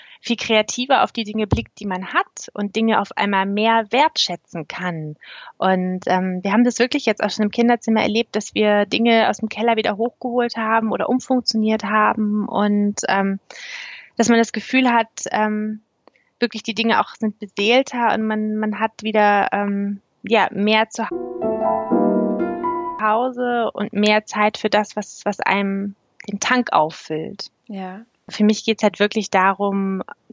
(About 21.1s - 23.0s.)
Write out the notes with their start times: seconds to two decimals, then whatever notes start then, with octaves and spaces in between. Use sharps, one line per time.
21.11 B3 F4 F#4
21.42 A3 A4 E5
21.61 E5 F5 G5 A5 B5
21.90 G3 A#3 B3 D#4 F4
22.39 F4
22.63 B5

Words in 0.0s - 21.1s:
viel kreativer auf die Dinge blickt, die man hat und Dinge auf einmal mehr wertschätzen kann. Und ähm, wir haben das wirklich jetzt auch schon im Kinderzimmer erlebt, dass wir Dinge aus dem Keller wieder hochgeholt haben oder umfunktioniert haben und ähm, dass man das Gefühl hat, ähm, wirklich die Dinge auch sind beseelter und man, man hat wieder ähm, ja, mehr zu